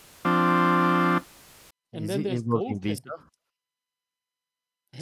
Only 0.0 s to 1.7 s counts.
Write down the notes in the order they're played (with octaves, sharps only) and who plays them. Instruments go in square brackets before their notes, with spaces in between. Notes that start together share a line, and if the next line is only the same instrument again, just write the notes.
[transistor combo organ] F3 C4 D4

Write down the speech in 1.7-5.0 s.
And Is then there's goaltending. Visa?